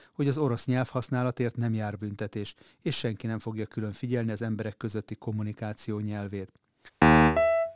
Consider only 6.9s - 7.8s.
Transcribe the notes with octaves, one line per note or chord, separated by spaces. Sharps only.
D#2
E5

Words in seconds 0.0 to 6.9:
hogy az orosz nyelv használatért nem jár büntetés, és senki nem fogja külön figyelni az emberek közötti kommunikáció nyelvét.